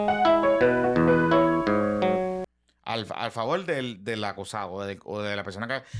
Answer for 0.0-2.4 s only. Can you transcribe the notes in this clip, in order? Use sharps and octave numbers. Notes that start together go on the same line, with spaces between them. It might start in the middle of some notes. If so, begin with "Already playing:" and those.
Already playing: G#3
F#5
E4 E5
C#5
B2 B4
F#4
E2
B4
E4 C#5
G#2
F#3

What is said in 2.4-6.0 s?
Al, al favor del, del acusado del- o de la persona que,